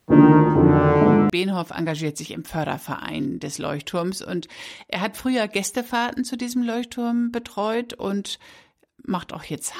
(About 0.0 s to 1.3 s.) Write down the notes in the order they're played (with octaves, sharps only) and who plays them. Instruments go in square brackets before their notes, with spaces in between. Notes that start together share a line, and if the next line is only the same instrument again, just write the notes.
[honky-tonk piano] D2 D3 F3 A#3 D4 [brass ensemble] D#3
[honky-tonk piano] F2 D#3 F#3 D4 F#4 [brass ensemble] D3
[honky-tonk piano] G#2 F3 B3